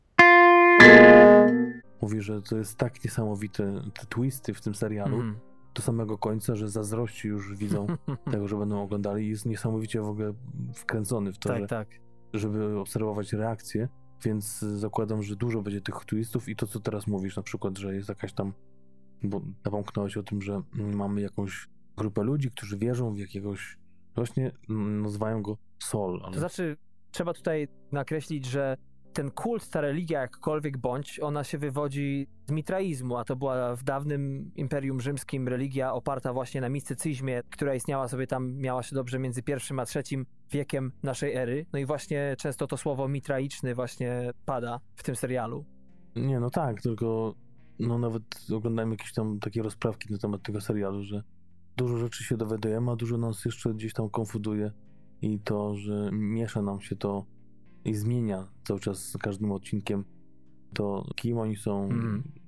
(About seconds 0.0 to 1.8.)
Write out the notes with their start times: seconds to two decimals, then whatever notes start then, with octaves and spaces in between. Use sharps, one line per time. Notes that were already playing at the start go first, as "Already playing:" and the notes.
0.19 F4
0.80 B2 G#3 A#3 A4 G#6 A6 B6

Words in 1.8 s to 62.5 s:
mówi, że to jest tak niesamowite, te twisty w tym serialu, Mm. do samego końca, że zazdrości już widzą tego, że będą oglądali jest niesamowicie w ogóle wkręcony w to, tak, że, tak. żeby obserwować reakcje, więc zakładam, że dużo będzie tych twistów i to, co teraz mówisz, na przykład, że jest jakaś tam, bo napomknąłeś o tym, że mamy jakąś grupę ludzi, którzy wierzą w jakiegoś, właśnie mm, nazywają go Sol, ale To znaczy, trzeba tutaj nakreślić, że ten kult, ta religia, jakkolwiek bądź, ona się wywodzi z mitraizmu, a to była w dawnym Imperium Rzymskim religia oparta właśnie na mistycyzmie, która istniała sobie tam, miała się dobrze między pierwszym a trzecim wiekiem naszej ery. No i właśnie często to słowo mitraiczny właśnie pada w tym serialu. Nie, no tak, tylko no nawet oglądałem jakieś tam takie rozprawki na temat tego serialu, że dużo rzeczy się dowiadujemy, a dużo nas jeszcze gdzieś tam konfuduje i to, że miesza nam się to i zmienia cały czas z każdym odcinkiem to, kim oni są, Mhm.